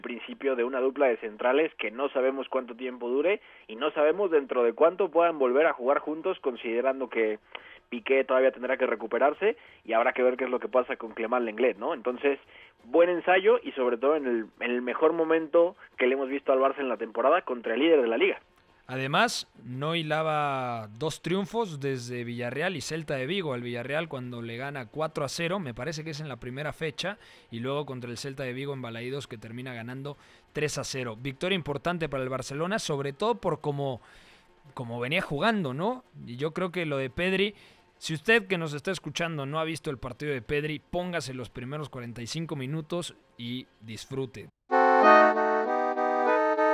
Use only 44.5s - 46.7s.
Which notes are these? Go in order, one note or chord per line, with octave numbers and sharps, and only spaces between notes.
C4 F#4 A4
A3 D#4 F#4 A4 D#5
A3 D#4 F#4 A4
B3 D#4 G4
B3 D#4 G4
D#4 A4 B4
D#4 A4